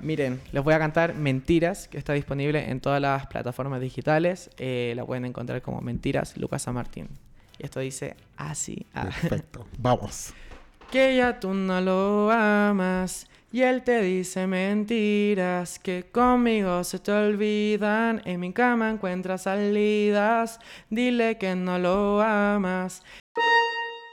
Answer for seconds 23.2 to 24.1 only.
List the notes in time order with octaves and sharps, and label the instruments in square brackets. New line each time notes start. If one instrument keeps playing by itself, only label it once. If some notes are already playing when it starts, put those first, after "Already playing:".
[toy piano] A#4 [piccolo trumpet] A#5
[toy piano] A#4